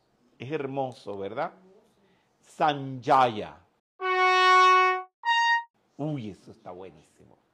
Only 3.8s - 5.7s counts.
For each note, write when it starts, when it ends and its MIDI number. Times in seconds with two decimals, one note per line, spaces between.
4.02 4.95 66
5.25 5.54 82